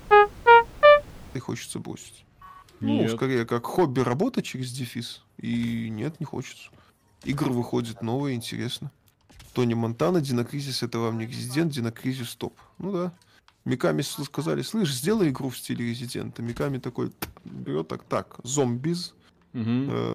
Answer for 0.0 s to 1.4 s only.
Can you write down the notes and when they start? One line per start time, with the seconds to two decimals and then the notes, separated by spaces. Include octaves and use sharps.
0.11 G#4
0.47 A#4
0.83 D5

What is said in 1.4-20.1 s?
и хочется бросить? Ну, Нет. скорее, как хобби работа через дефис. И нет, не хочется. Игр выходит новые, интересно. Тони Монтана, Динокризис это вам не Резидент, Динокризис топ. Ну да. Миками сказали, слышь, сделай игру в стиле Резидента. Миками такой берет так, так, zombies, Мгм. э,